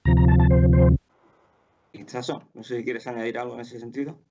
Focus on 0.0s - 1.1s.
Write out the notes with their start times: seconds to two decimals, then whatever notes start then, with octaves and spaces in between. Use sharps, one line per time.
0.05 D2 C3 F3 A#5
0.17 A#5
0.28 A5
0.39 A5
0.50 C5
0.73 C5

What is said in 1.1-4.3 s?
Ichazo, no sé si quieres añadir algo en ese sentido.